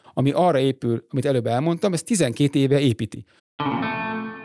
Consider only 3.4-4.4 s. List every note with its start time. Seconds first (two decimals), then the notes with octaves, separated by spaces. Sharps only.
3.60 D3
3.66 C#3
3.71 A#2
3.77 F2
3.82 A3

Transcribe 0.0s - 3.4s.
ami arra épül, amit előbb elmondtam, ez 12 éve építi.